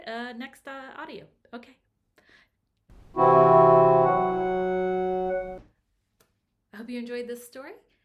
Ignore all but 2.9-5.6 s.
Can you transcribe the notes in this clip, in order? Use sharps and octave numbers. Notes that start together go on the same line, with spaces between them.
C3 E3 C4 E4 F#4
F#3 F#5